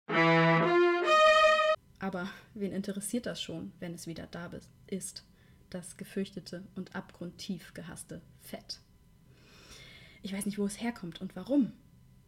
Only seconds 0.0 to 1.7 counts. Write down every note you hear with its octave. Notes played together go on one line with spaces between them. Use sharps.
E3
F4
D#5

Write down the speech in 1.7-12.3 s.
Aber wen interessiert das schon, wenn es wieder da ist? Das gefürchtete und abgrundtief gehasste Fett. Ich weiß nicht, wo es herkommt und warum.